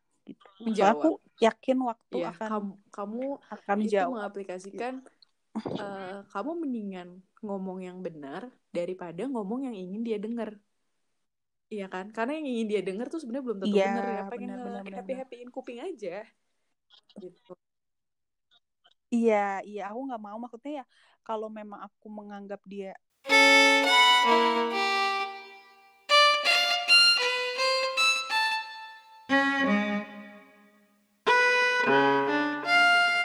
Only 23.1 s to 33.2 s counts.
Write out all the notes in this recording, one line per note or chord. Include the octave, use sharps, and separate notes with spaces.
C#4 A4
F#5 B5
A#3 E4
G4
D5
F5
F6
B4
C5
E6
A5
C#4
G#3
B4
C#3
D4
F5